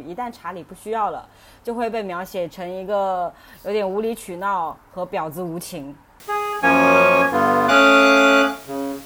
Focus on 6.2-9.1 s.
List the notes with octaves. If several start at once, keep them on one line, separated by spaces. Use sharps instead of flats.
G#4
F#2 F3 A#3 C#4 C#5 G#5
G2 D3 B3 F4
A3 C#4 F5 D6 D#6 F#6
C#3